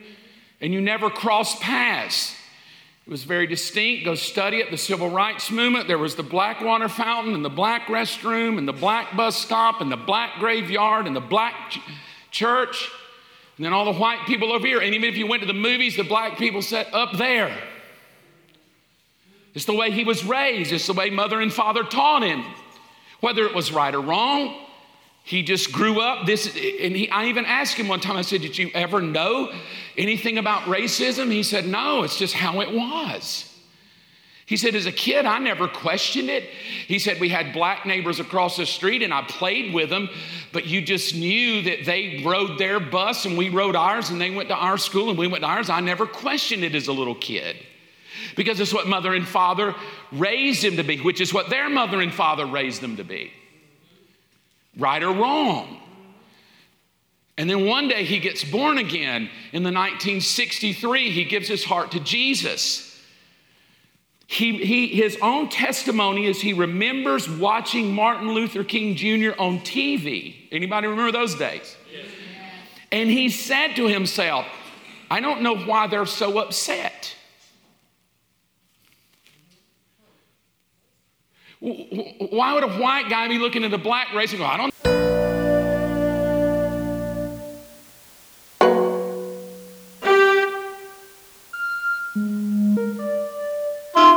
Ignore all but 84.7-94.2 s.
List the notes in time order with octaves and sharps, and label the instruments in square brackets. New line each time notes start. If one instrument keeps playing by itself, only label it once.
[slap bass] A#1 [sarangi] D4 [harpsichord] B4 [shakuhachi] D5
[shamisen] F#3 A#3 B4
[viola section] G4
[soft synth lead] F6
G#3
A#4
D5
[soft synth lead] D#4 [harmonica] F4 E5 C6